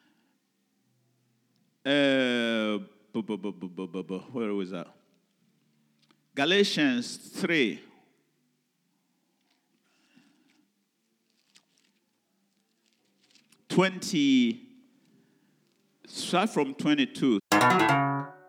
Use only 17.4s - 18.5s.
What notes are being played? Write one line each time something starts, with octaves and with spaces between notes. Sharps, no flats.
G#2
B2
F#3
A2
C#3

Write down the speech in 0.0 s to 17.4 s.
Uh, where was that? Galatians 3. Twenty. Start from twenty-two.